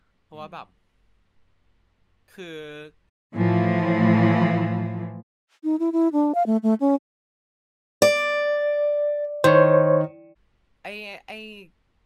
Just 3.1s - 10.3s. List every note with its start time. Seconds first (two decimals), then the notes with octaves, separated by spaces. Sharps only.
3.34 A2 E3 F3
5.64 D#4
5.80 E4
5.93 E4
6.13 D4
6.35 F5
6.46 A3
6.63 A3
6.80 C#4
8.02 D5
9.44 D#3 C5 C#5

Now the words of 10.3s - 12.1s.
ไอ้ไอ้